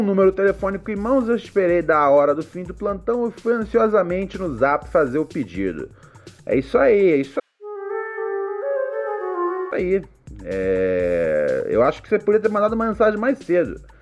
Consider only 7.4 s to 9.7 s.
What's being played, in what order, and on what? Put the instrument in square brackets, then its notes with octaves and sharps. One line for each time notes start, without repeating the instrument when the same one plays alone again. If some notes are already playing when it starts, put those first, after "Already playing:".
[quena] G#4
G4
A4
G4
G#4
C#5
C5
A4
G#4
F#4
F4
F#4